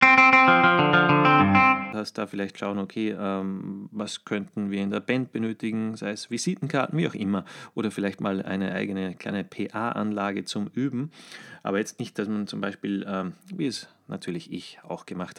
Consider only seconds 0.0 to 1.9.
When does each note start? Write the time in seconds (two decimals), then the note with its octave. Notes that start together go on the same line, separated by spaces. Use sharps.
0.02 C4
0.18 C4
0.33 C4
0.48 F3
0.64 F3
0.79 D3
0.93 F3
1.09 D3
1.25 C4
1.40 G2
1.55 C4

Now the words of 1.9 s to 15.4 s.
hast, da vielleicht schauen, okay, ähm, was könnten wir in der Band benötigen, sei es Visitenkarten, wie auch immer, oder vielleicht mal eine eigene kleine PA-Anlage zum Üben. Aber jetzt nicht, dass man zum Beispiel, ähm, wie es natürlich ich auch gemacht